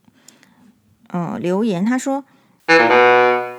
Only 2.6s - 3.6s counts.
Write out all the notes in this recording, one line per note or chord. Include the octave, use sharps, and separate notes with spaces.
E3
A#2
B2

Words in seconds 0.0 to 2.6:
呃，留言，他说